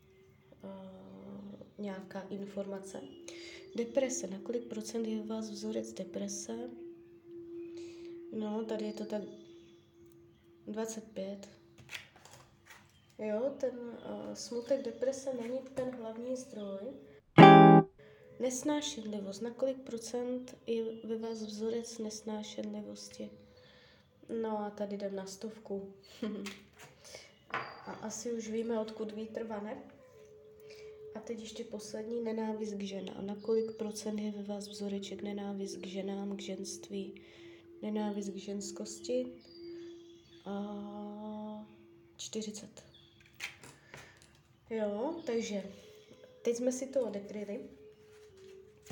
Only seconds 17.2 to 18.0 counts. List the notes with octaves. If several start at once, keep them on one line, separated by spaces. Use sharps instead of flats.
E3 G#3 C#4 G4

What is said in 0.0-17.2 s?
uh, nějaká informace. Deprese. Na kolik procent je ve vás vzorec deprese? No, tady je to tak 25. Jo, ten uh, smutek deprese není ten hlavní zdroj,